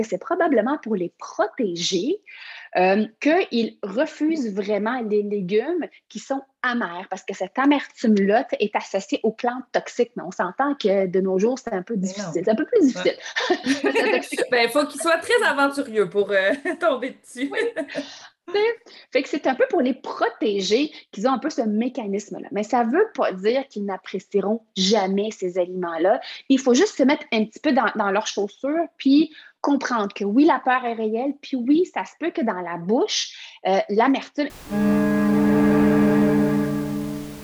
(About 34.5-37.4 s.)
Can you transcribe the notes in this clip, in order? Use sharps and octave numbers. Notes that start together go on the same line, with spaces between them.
D3 G#3